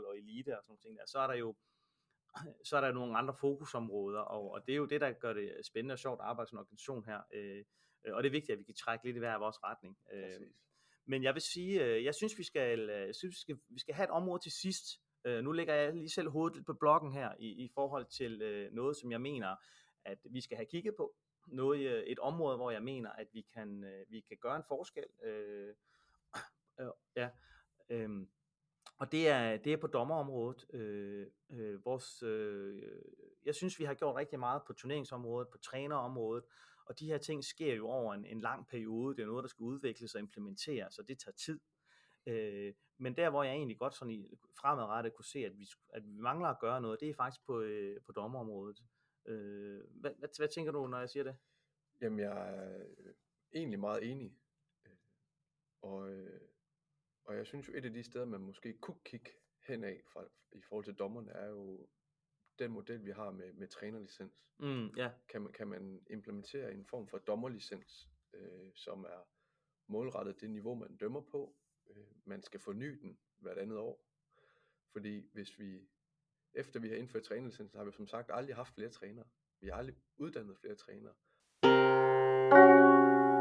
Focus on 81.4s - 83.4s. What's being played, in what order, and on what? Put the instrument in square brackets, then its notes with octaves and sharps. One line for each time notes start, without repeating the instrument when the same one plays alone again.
[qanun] C3 A#4
[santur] C#4 F#4